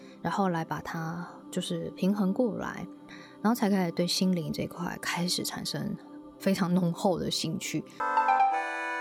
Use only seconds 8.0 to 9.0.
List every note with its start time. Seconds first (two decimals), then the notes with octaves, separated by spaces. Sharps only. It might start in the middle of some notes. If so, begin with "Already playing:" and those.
Already playing: B3 D4 A4 C5
8.17 A5
8.28 G5
8.40 G5
8.51 E4 B4 D5 F#5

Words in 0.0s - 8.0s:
然后来把它就是平衡过来，然后才开始对心灵这块开始产生。非常浓厚的兴趣，